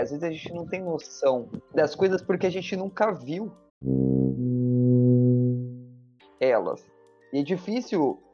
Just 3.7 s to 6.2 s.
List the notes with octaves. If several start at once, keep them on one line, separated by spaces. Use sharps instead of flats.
C2
B2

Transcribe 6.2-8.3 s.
elas. E é difícil